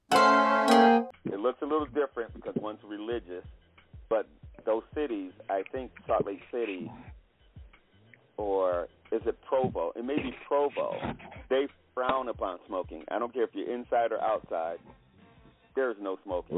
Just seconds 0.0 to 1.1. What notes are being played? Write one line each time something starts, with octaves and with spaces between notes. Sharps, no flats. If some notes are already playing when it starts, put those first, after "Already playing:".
A3 C#4 A4 C5 F5 F#5
A#3 G#4 G5